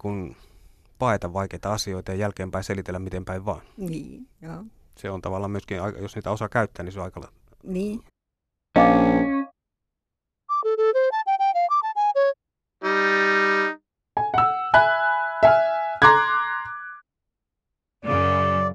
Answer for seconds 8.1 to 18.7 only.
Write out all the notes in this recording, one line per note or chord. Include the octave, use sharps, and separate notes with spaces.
A#1 C#4 D#5 F5 D6
D6
A4
A4
C5
A5
G5
G5
F5
D6
A5
G#5
C#5
G3 D#4
G#5
F#5 E6
E5 G#5 B5 F#6
E5 G#5 F6
A#5 C6 D6 F#6 G#6
F#2 C#3 D5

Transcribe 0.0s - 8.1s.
kuin paeta vaikeita asioita ja jälkeenpäin selitellä miten päin vaan. Niin, joo. Se on tavallaan myöskin, jos niitä osaa käyttää, niin se on aika, niin.